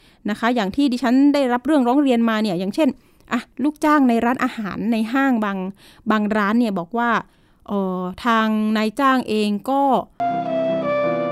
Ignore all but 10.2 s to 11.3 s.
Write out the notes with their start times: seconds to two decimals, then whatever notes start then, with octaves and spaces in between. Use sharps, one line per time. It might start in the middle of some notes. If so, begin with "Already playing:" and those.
Already playing: C3 F5
10.30 E3 G3
10.49 C3 E5
10.68 E3 G3
10.85 C3 D5
11.03 E3 B3 F4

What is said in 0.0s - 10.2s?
นะคะ อย่างที่ดิฉันได้รับเรื่องร้องเรียนมาเนี่ยอย่างเช่นอะลูกจ้างในร้านอาหารในห้างบางบางร้านเนี่ยบอกว่าออทางนายจ้างเองก็